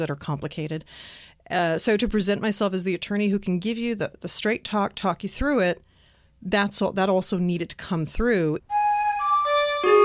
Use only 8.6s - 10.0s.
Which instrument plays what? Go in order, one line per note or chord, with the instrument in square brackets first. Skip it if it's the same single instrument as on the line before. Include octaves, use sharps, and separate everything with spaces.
[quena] G#5
D6
[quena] D5 [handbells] D6
[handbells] F#4 G#4 [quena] D#6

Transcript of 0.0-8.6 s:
that are complicated. Uh, so to present myself as the attorney who can give you the, the straight talk, talk you through it, that's all, that also needed to come through